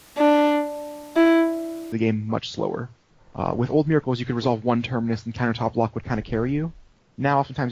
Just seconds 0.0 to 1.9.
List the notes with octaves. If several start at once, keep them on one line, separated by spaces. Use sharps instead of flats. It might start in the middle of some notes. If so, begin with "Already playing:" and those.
D4
E4